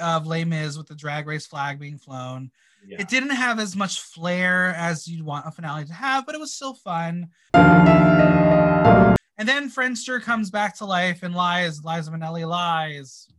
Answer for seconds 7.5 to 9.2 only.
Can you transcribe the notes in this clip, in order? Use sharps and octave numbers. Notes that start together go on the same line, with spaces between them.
D#2 D3 F3 F5
E5
D#5
D#5
C2 A#2 F#3 A3 F5